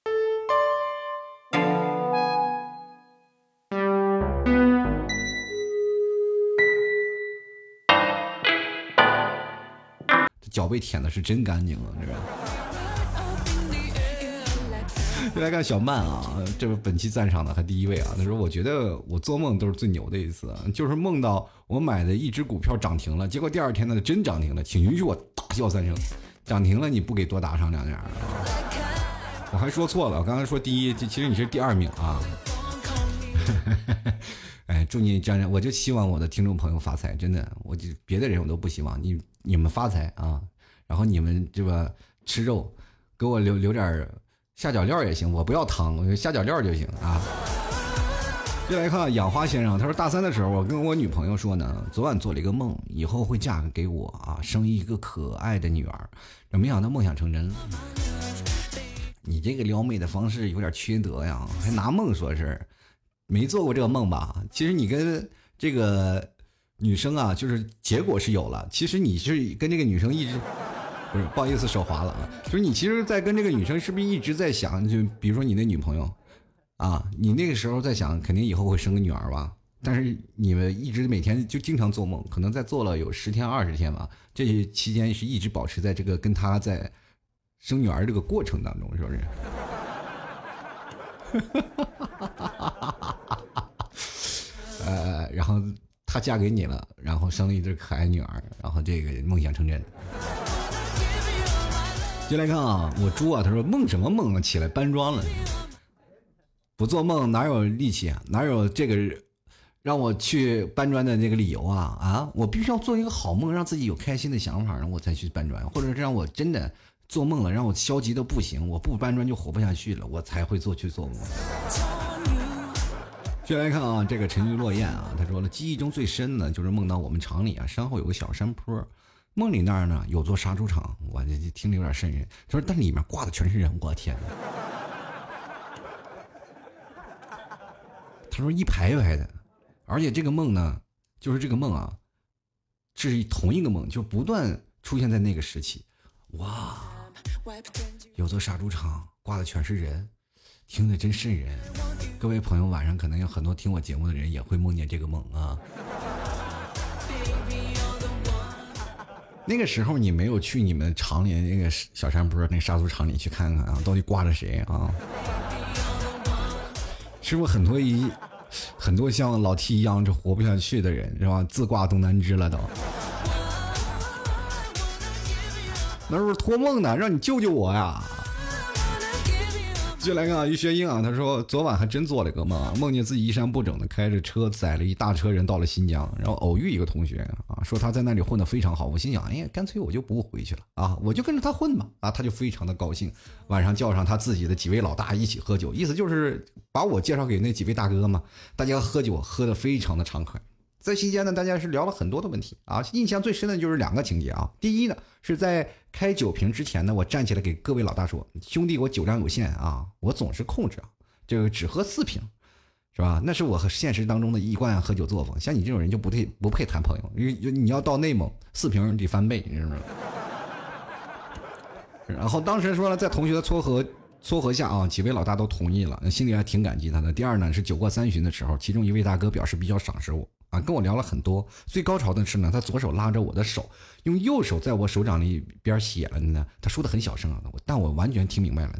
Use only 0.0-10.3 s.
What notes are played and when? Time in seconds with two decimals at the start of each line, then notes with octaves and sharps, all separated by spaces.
0.06 A4
0.49 D5 C6
1.53 D3 F3 B3 F5
2.12 G#5
3.71 G3
4.20 C#2
4.46 B3
4.84 G#1
5.09 B6
5.50 G#4
6.58 B6
7.89 G2 E3 D#4 C5 A#5
8.45 E4 G#4 B4
8.98 D2 A2 G#3 B3 D5
10.09 E3 C4 D4